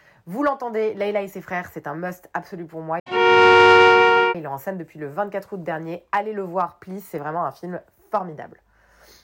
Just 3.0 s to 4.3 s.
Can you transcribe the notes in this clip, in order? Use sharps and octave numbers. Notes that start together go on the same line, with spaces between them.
F#4 A#4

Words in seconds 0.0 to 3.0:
Vous l'entendez, Leila et ses frères, c'est un must absolu pour moi.